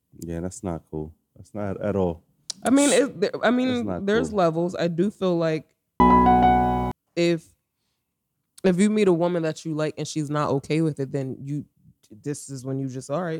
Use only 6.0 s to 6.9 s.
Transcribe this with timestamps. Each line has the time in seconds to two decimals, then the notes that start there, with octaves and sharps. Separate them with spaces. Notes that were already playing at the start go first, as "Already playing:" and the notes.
Already playing: B1 B2 F#3 G#5 B5
6.10 B5
6.26 F#5
6.43 F#5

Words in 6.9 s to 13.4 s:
if if you meet a woman that you like and she's not okay with it, then you this is when you just all right.